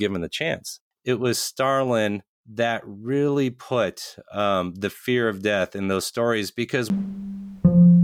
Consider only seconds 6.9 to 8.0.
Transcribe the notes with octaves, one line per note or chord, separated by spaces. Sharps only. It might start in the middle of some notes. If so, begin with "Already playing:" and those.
Already playing: G3
F3